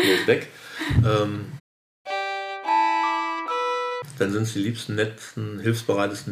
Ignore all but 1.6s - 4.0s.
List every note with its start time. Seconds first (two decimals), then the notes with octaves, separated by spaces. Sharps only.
2.07 G4 D5
2.65 E4 G#5 A5
3.03 D6
3.48 B4 E6